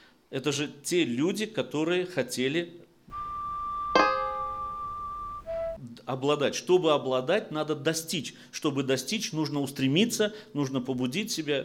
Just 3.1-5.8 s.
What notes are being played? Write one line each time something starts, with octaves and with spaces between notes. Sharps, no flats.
D6
G#4 C5
E5